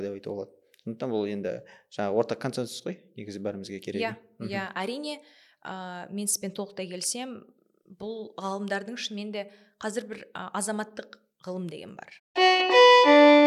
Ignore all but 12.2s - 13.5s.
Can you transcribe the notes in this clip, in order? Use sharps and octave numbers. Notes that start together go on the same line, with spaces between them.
F#4
B4
D4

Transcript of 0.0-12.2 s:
деп айтуға болады. Сондықтан бұл енді жаңағы ортақ консенсус қой негізі бәрімізге керек иә иә. Әрине ә, мен сізбен толықтай келісемін бұл ғалымдардың шынымен де қазір бір азаматтық ғылым деген бар.